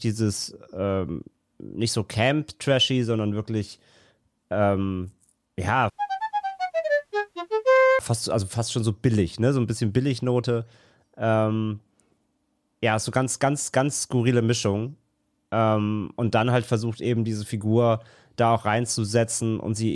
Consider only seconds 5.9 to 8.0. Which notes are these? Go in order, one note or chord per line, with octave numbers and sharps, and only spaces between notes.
G#5
G5
A5
G#5
G5
F#5
E5
D#5
D5
G#4
F4
A4
C5